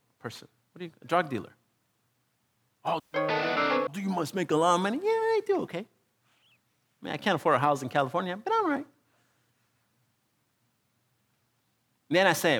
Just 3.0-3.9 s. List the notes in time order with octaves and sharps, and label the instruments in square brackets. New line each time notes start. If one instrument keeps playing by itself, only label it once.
[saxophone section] D#3 [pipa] C5 C#5
[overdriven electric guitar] B3 D4 [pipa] A4 [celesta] D#5
[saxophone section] E3 [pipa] F#5
[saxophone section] D3 D4 [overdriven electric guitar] C4 A#4 [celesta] E6 F#6 C7
[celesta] B4 C5 C#6 [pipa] G#5